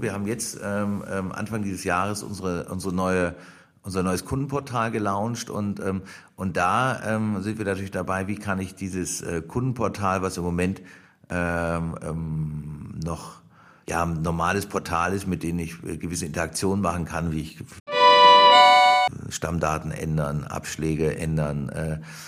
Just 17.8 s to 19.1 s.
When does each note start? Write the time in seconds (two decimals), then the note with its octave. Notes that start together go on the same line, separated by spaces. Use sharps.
17.93 B4 D5 B5
18.52 F#5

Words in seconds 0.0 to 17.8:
Wir haben jetzt ähm, ähm, Anfang dieses Jahres unsere unsere neue unser neues Kundenportal gelauncht und ähm, und da ähm, sind wir natürlich dabei, wie kann ich dieses äh, Kundenportal, was im Moment ähm, ähm, noch ja, ein normales Portal ist, mit dem ich äh, gewisse Interaktionen machen kann, wie ich